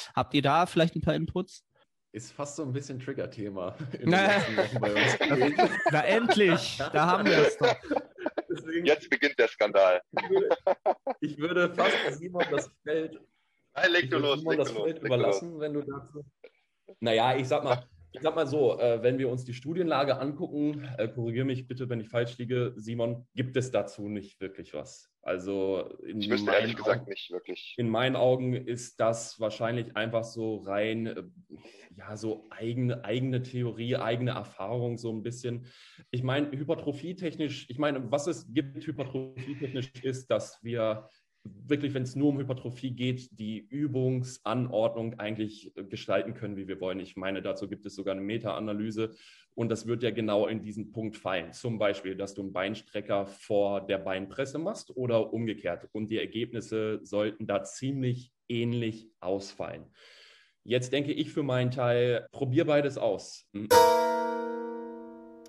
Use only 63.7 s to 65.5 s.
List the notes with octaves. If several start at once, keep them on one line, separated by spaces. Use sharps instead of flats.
A#3 E4 A#4 B4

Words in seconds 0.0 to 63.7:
Habt ihr da vielleicht ein paar Inputs? Ist fast so ein bisschen Trigger-Thema. Na, endlich, da haben wir es doch. Deswegen, Jetzt beginnt der Skandal. Ich würde, ich würde fast Simon das Feld Nein, leg du los. Leg das du Feld überlassen, wenn du dazu. Naja, ich sag mal, ich sag mal so, äh, wenn wir uns die Studienlage angucken, äh, korrigiere mich bitte, wenn ich falsch liege, Simon, gibt es dazu nicht wirklich was. Also in ich wüsste ehrlich gesagt Augen, nicht wirklich. In meinen Augen ist das wahrscheinlich einfach so rein, äh, ja, so eigene, eigene Theorie, eigene Erfahrung so ein bisschen. Ich meine, hypertrophietechnisch, ich meine, was es gibt hypertrophietechnisch ist, dass wir wirklich, wenn es nur um Hypertrophie geht, die Übungsanordnung eigentlich äh, gestalten können, wie wir wollen. Ich meine, dazu gibt es sogar eine Meta-Analyse und das wird ja genau in diesen Punkt fallen. Zum Beispiel, dass du einen Beinstrecker vor der Beinpresse machst oder umgekehrt. Und die Ergebnisse sollten da ziemlich ähnlich ausfallen. Jetzt denke ich für meinen Teil, probier beides aus.